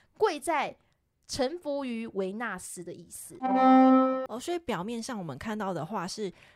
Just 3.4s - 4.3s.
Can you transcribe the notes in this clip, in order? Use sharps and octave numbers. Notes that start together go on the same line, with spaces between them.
C4
G3
C4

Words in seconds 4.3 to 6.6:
哦，所以表面上我们看到的画是。